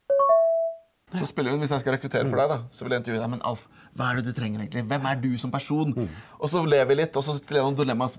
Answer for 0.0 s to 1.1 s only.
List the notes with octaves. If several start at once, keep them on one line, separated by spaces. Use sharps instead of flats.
C#5
C#6
E5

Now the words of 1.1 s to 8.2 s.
Så spiller vi, Hvis jeg skal rekruttere for deg, da, så vil jeg intervjue deg. Men Alf, hva er det du trenger egentlig? Hvem er du som person? Og så ler vi litt, og så stiller jeg noen dilemmaer.